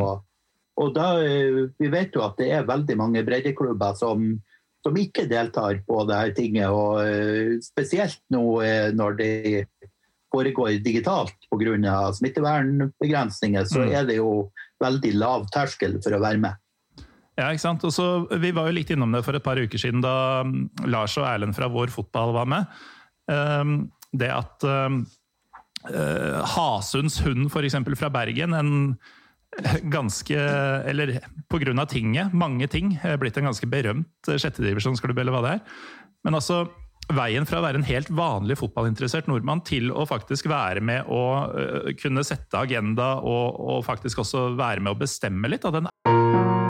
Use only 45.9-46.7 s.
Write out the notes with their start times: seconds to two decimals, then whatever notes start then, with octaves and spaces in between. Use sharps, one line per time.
46.05 A#2 A#4
46.33 F#3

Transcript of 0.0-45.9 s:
Og, og da, eh, vi vet jo at det er veldig mange breddeklubber som, som ikke deltar på det her tinget. og eh, Spesielt nå når de foregår digitalt pga. smittevernbegrensninger, så Mm. er det jo veldig lav terskel for å være med. Ja, ikke sant? Og så, vi var jo litt innom det for et par uker siden da mm, Lars og Erlend fra Vår Fotball var med. Um, det at um, uh, Hasunds hund, f.eks. fra Bergen, en ganske Eller pga. tinget, mange ting, er blitt en ganske berømt sjettedivisjonsklubb, eller hva det er. Men altså, veien fra å være en helt vanlig fotballinteressert nordmann til å faktisk være med å øh, kunne sette agenda og, og faktisk også være med å bestemme litt, da, den